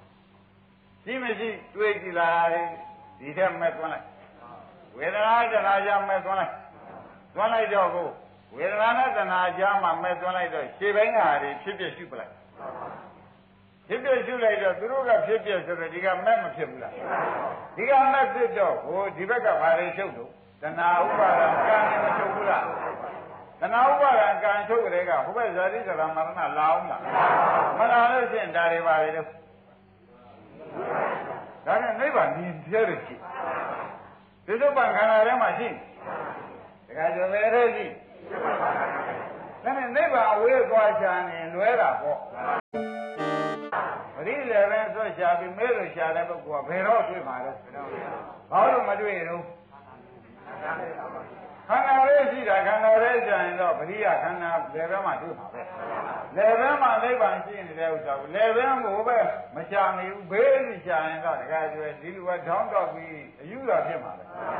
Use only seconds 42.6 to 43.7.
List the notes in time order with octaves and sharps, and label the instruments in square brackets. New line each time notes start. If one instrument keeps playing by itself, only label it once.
[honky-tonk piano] A3 D5 F5 [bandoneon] F#5
[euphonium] D#3 [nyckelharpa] D4 [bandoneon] G4 D#5